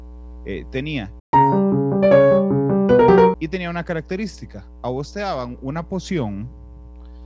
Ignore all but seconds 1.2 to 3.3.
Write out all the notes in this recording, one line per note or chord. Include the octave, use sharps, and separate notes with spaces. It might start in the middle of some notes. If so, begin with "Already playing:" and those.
C#3 A#5
G3
C#3
G3
D5
C#3 C#5
G3
C#3
G3
B2 B4
A#4
F#3 G4
A#4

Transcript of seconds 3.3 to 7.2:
Y tenía una característica. A vos te daban una poción